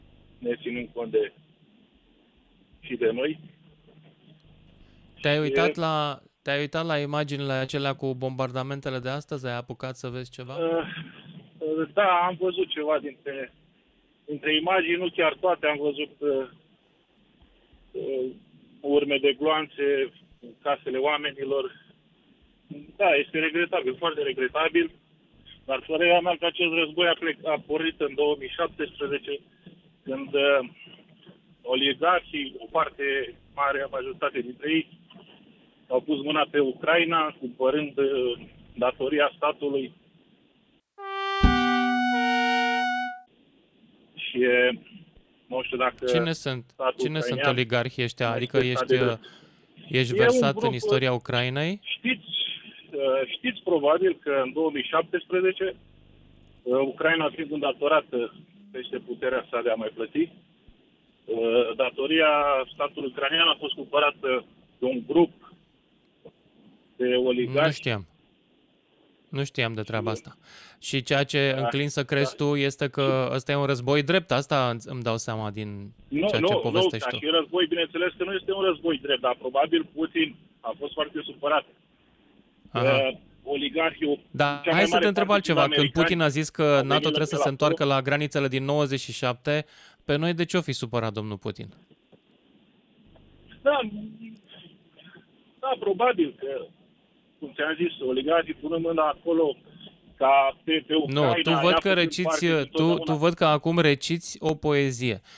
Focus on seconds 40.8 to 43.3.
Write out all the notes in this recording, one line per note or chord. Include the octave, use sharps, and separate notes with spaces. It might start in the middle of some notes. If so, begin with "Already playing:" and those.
G4
B3 F#5
A#4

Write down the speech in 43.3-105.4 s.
și nu știu dacă... Cine sunt, cine sunt oligarhii ăștia? Adică ești, uh, ești versat grup, în istoria Ucrainei? Știți, uh, știți probabil că în 2017 Ucraina fiind îndatorată peste puterea sa de a mai plăti, datoria statului ucrainean a fost cumpărată de un grup de oligarhi. Nu știam. Nu știam de treaba asta. Și ceea ce da, înclin să crezi da. tu este că ăsta e un război drept, asta îmi dau seama din nu, ceea nu, ce povestești nu, tu. Nu, război, bineînțeles că nu este un război drept, dar probabil Putin a fost foarte supărat. Uh, oligarhii... Da, hai să te întreb altceva. Când Putin a zis că NATO trebuie să se întoarcă la granițele din 97, pe noi de ce o fi supărat domnul Putin? Da, da, probabil că cum ți-am zis, oligarhii pună mâna acolo ca pe, pe Ucraina. Nu, tu văd că reciți, tu, tu văd că acum reciți o poezie.